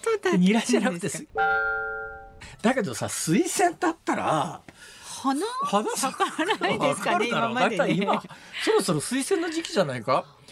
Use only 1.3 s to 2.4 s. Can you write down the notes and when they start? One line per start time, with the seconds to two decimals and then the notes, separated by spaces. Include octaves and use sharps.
1.35 A4 C#5 G5 F6 G6